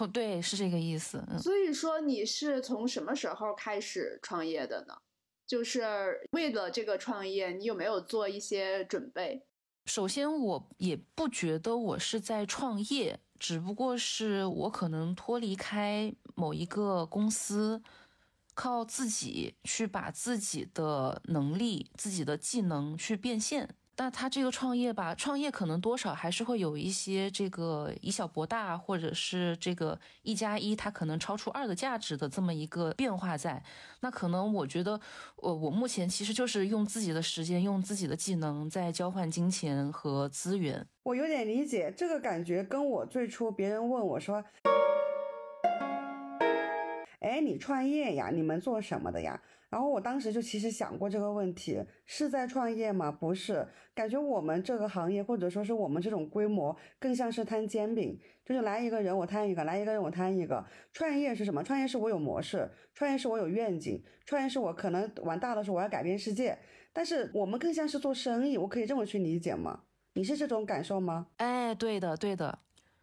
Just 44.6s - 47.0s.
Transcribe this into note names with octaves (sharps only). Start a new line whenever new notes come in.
A#4 C#5 D5
F5
C#4
E4 G#4 A#4